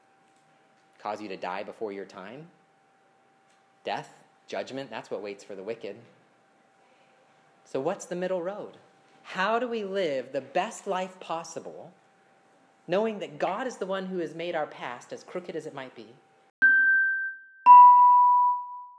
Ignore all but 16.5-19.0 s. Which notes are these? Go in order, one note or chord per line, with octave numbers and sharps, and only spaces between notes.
G6
B5